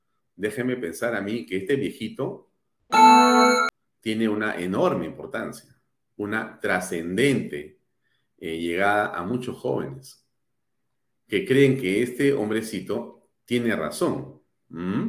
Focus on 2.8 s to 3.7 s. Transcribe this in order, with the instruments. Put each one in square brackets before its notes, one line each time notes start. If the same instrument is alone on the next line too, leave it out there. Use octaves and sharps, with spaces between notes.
[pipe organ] A3 B3 [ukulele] A4 A5 [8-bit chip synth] E6 F6 C#7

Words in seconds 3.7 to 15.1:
tiene una enorme importancia, una trascendente eh, llegada a muchos jóvenes que creen que este hombrecito tiene razón,